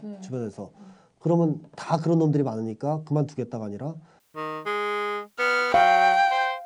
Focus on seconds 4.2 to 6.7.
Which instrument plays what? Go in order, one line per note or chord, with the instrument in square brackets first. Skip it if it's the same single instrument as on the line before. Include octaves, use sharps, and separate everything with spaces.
[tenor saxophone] D#3
G#3
[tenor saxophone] B3 [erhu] F6
[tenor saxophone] F#3 [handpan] F5 [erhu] G5
[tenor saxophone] C5